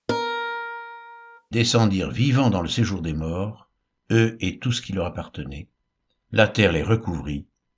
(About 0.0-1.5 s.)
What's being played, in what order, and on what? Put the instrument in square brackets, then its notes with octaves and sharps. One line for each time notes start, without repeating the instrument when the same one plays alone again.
[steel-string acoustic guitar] A#4